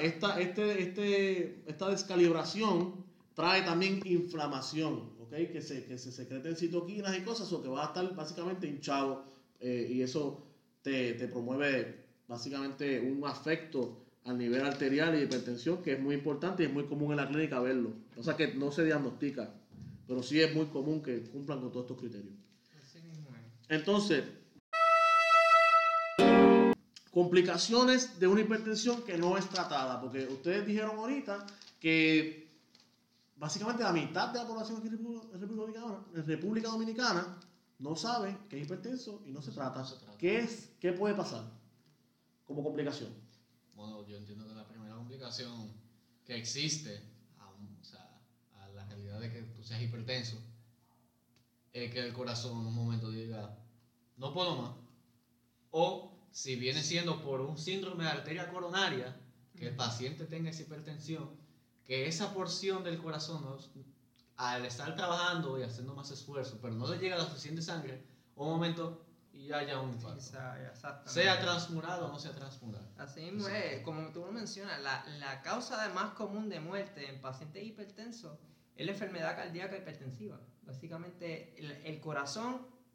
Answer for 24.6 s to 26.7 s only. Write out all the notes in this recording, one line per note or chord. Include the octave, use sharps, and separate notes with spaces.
E5
G3 A#3 C#4